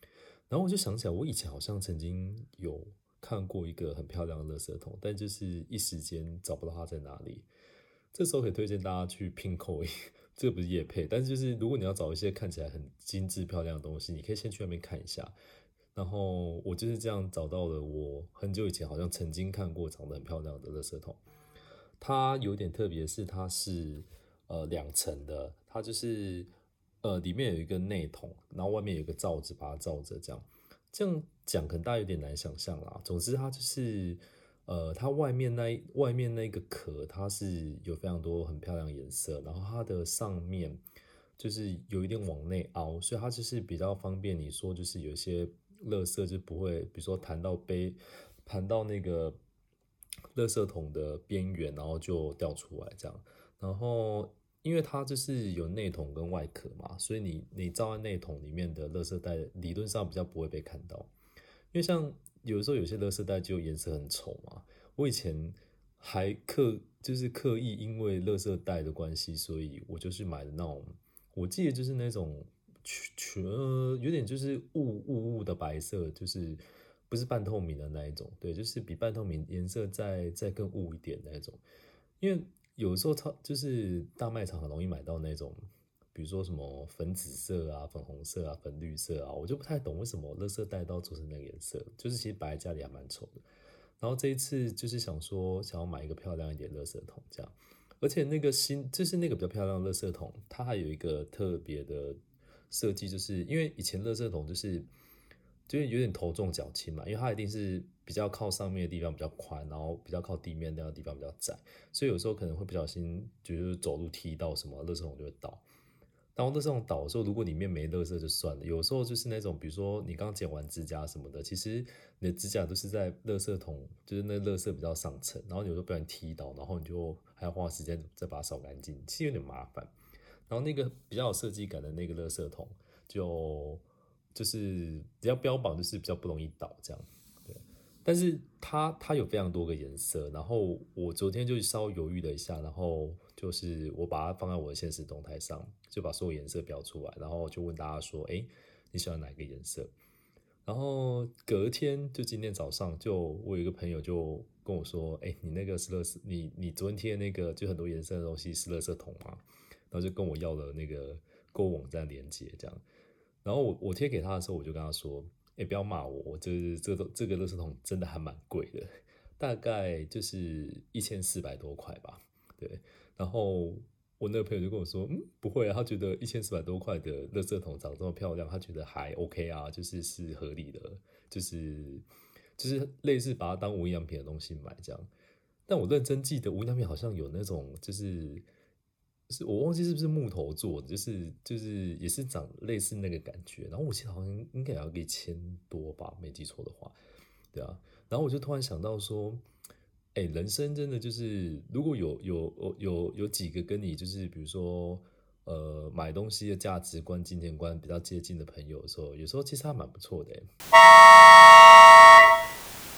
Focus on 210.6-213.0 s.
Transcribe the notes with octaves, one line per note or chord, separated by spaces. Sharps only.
E5 A#5 C#6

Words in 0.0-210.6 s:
然后我就想起来，我以前好像曾经有看过一个很漂亮的垃圾桶，但就是一时间找不到它在哪里。这时候可以推荐大家去拼扣，这个不是夜配，但是就是如果你要找一些看起来很精致漂亮的东西，你可以先去那边看一下。然后我就是这样找到了我很久以前好像曾经看过长得很漂亮的垃圾桶。它有点特别，是它是呃两层的，它就是呃里面有一个内桶，然后外面有一个罩子把它罩着，这样这样讲可能大家有点难想象啦。总之它就是。呃，它外面那外面那个壳，它是有非常多很漂亮颜色，然后它的上面就是有一点往内凹，所以它就是比较方便你说，就是有些垃圾就不会，比如说弹到杯，弹到那个垃圾桶的边缘，然后就掉出来这样。然后因为它就是有内桶跟外壳嘛，所以你你照在内桶里面的垃圾袋，理论上比较不会被看到，因为像。有时候有些垃圾袋就颜色很丑嘛。我以前还刻就是刻意因为垃圾袋的关系，所以我就是买的那种，我记得就是那种全有点就是雾雾雾的白色，就是不是半透明的那一种，对，就是比半透明颜色再再更雾一点那种。因为有时候超就是大卖场很容易买到那种。比如说什么粉紫色啊、粉红色啊、粉绿色啊，我就不太懂为什么垃圾袋都要做成那个颜色，就是其实摆在家里还蛮丑的。然后这一次就是想说，想要买一个漂亮一点垃圾桶这样，而且那个新就是那个比较漂亮的垃圾桶，它还有一个特别的设计，就是因为以前垃圾桶就是就是有点头重脚轻嘛，因为它一定是比较靠上面的地方比较宽，然后比较靠地面那个地方比较窄，所以有时候可能会不小心就是走路踢到什么垃圾桶就会倒。然后那这种倒的时候，如果里面没垃圾就算了。有时候就是那种，比如说你刚剪完指甲什么的，其实你的指甲都是在垃圾桶，就是那垃圾比较上层，然后有时候不小心踢倒，然后你就还要花时间再把它扫干净，其实有点麻烦。然后那个比较有设计感的那个垃圾桶，就就是比较标榜就是比较不容易倒这样。对，但是它它有非常多个颜色，然后我昨天就稍微犹豫了一下，然后。就是我把它放在我的现实动态上，就把所有颜色标出来，然后就问大家说：“哎，你喜欢哪个颜色？”然后隔天就今天早上，就我有一个朋友就跟我说：“哎，你那个是乐色，你你昨天贴那个就很多颜色的东西是乐色桶吗？”然后就跟我要了那个购物网站链接，这样。然后我我贴给他的时候，我就跟他说：“哎，不要骂我，我这这个这个乐色桶真的还蛮贵的，大概就是一千四百多块吧。”对，然后 我那个朋友就跟我说，嗯，不会啊，他觉得一千四百多块的垃圾桶长这么漂亮，他觉得还 OK 啊，就是是合理的，就是就是类似把它当无印良品的东西买这样。但我认真记得无印良品好像有那种，就是是我忘记是不是木头做的，就是就是也是长类似那个感觉。然后我记得好像应该也要一千多吧，没记错的话，对啊。然后我就突然想到说。哎，人生真的就是，如果有有有有几个跟你就是，比如说，呃，买东西的价值观、金钱观比较接近的朋友的时候，有时候其实还蛮不错的。